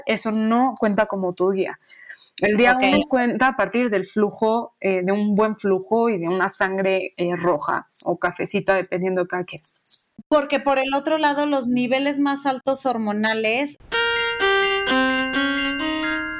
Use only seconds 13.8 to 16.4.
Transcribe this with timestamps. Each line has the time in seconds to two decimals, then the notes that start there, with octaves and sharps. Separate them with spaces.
13.92 A#4 G6
14.16 C7 F7
14.40 G4 G6
14.63 C7 F7
14.87 C4 G6
15.10 C7 F7
15.33 C#4 G6
15.57 C7 F7
15.80 D#4 C6
16.03 F6 G#6 C7